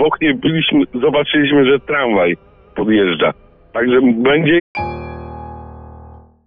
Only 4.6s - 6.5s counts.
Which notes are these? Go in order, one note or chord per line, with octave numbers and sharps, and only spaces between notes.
D#1 G#5 D7